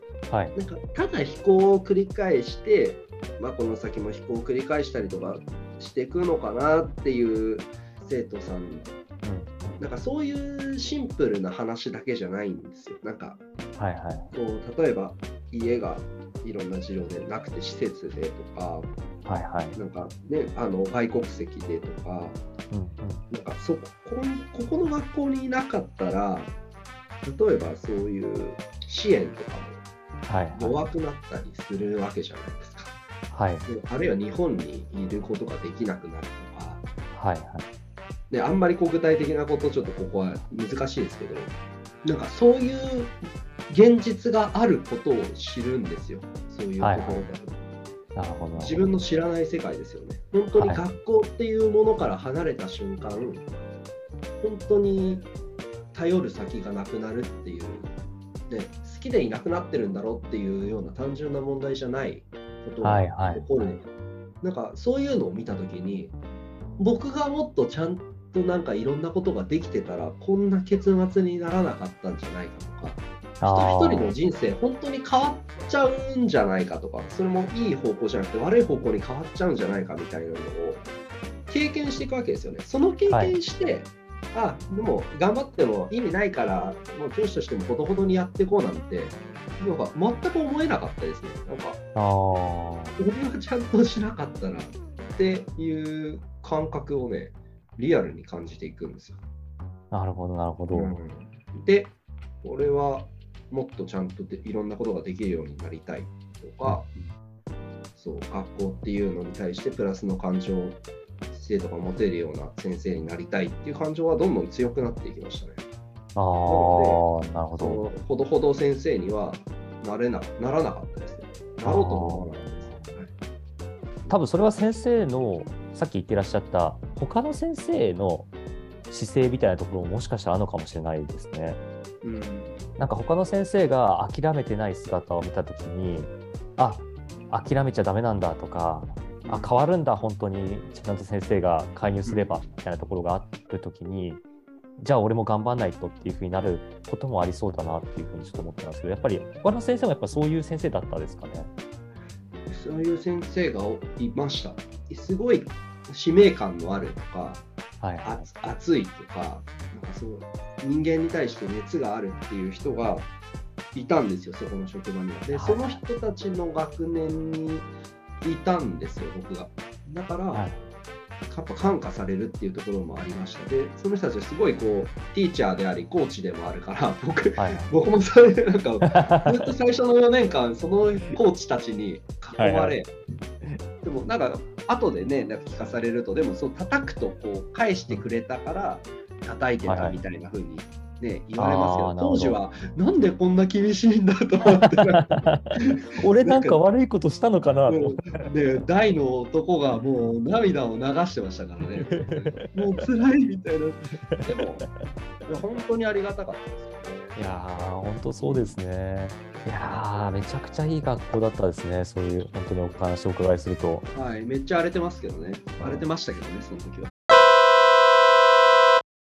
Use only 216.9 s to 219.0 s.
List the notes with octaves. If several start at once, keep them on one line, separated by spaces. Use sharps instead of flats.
B4 C5 E5